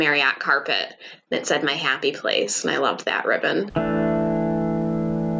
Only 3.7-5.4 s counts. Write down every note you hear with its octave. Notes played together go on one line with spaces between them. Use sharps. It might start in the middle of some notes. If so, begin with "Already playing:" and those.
E3 A3 D4